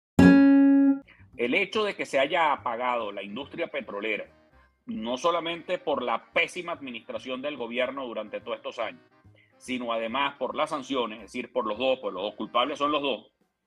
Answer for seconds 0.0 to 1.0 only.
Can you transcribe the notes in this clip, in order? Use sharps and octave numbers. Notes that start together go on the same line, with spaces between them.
C#4